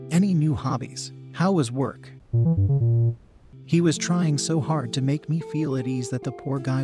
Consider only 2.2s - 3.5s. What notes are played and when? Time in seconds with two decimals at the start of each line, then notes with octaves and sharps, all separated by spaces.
2.33 A#2
2.45 E3
2.57 G2
2.69 C#3
2.80 A#2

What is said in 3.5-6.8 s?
He was trying so hard to make me feel at ease that the poor guy